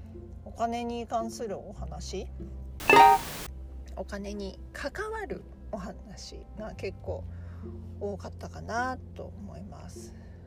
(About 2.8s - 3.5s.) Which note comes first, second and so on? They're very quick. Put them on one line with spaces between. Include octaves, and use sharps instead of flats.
A5 G#4 A#5 G5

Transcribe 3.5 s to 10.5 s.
お金に関わるお話が結構多かったかなと思います。